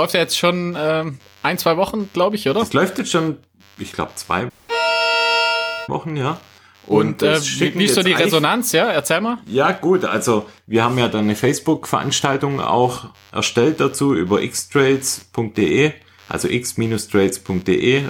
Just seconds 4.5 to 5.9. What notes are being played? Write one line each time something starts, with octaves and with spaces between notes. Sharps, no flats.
A#4 E5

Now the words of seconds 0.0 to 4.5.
läuft ja jetzt schon äh, ein, zwei Wochen, glaube ich, oder? Das läuft jetzt schon, ich glaube, zwei